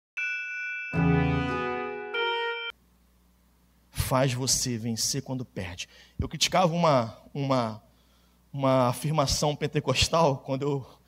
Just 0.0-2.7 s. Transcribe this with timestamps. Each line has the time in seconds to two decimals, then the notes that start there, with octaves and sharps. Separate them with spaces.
0.17 F#6 D7 E7
0.93 E2 C#3 B3 G4
1.48 F#4 G#4
2.14 A#4 F6 D7 G7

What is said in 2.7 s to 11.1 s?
Faz você vencer quando perde. Eu criticava uma, uma uma afirmação pentecostal, quando eu,